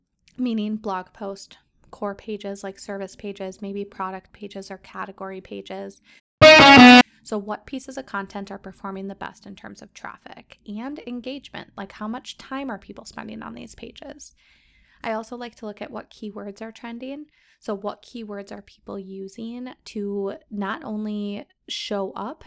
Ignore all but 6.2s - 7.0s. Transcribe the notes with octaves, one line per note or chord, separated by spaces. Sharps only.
D#4
C#4
B3